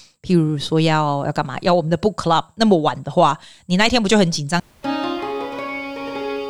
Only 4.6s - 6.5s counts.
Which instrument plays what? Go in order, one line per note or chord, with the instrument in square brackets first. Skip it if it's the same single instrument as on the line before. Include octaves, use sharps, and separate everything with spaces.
[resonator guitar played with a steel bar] C#4 [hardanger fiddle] D#4
[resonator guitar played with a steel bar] F4
[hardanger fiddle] C#4 [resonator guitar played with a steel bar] G#4
[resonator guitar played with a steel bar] B4
B4
C#5
A#4
A#4
G#4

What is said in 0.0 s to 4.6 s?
譬如说要要干嘛？要我们的 book club 那么晚的话，你那一天不就很紧张？